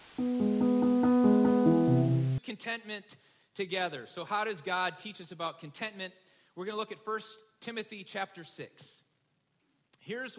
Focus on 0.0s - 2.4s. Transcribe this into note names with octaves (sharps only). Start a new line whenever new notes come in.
B3
G#3
B3
B3
B3
G#3
B3
E3
C3
C3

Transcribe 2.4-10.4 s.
contentment together. So, how does God teach us about contentment? We're going to look at 1 Timothy chapter 6. Here's